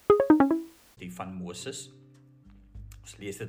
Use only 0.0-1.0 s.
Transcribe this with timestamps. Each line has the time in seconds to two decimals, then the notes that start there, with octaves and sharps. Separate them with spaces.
0.10 G#4
0.20 C#5
0.30 D#4
0.40 C#4
0.51 E4